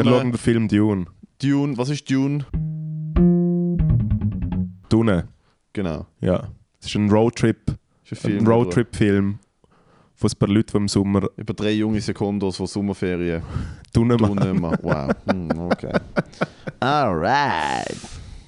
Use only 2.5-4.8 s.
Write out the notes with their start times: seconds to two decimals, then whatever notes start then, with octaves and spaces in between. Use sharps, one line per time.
2.54 D#3
3.16 F3
3.79 D#3
3.89 A#2
4.00 G#2
4.10 G#2
4.21 G#2
4.32 F#2
4.42 F2
4.52 F#2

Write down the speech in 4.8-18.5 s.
Dune. Genau. Ja. Es ist ein Roadtrip. Ein Film Ein Roadtrip-Film von ein paar Leuten, die im Sommer Über, drei junge Sekundos von Sommerferien. Dune machen. Wow. Hm, okay. Alright.